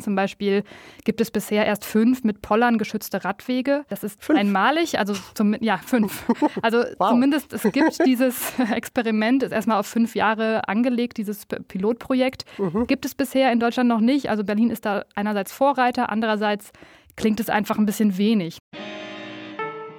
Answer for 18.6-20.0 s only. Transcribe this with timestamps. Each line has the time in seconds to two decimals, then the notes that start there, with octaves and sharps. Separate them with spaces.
18.74 G#3 D#4 F4 F#4 D5 D#5
19.59 D#3 A4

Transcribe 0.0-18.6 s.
Zum Beispiel gibt es bisher erst fünf mit Pollern geschützte Radwege. Das ist fünf. einmalig, also zum, ja, fünf. Also wow. zumindest es gibt dieses Experiment, ist erstmal auf fünf Jahre angelegt, dieses Pilotprojekt. Mhm. Gibt es bisher in Deutschland noch nicht. Also Berlin ist da einerseits Vorreiter, andererseits klingt es einfach ein bisschen wenig.